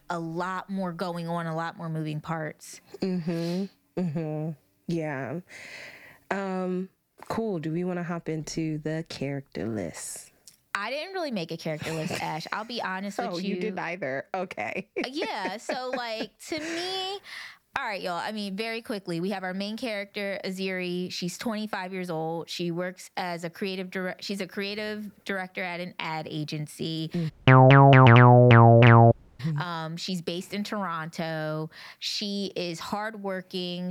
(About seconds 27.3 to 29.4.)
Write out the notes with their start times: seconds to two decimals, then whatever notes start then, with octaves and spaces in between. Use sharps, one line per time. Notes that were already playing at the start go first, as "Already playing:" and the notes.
27.47 C3
27.70 C#3
27.93 C3
28.07 A#2
28.16 B2
28.51 A#2
28.82 B2
28.87 A#2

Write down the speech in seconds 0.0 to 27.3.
a lot more going on, a lot more moving parts." Mm hmm. Mm hmm. Yeah. Um, cool. Do we want to hop into the character list? I didn't really make a character list, Ash. I'll be honest with you. Oh, you. you did either. Okay. yeah. So like to me, all right, y'all. I mean, very quickly, we have our main character, Aziri. She's 25 years old. She works as a creative direct. She's a creative director at an ad agency.